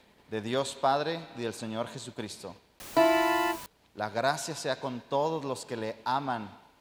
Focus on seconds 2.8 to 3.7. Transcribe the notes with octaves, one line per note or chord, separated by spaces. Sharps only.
E4 F4 A5 B5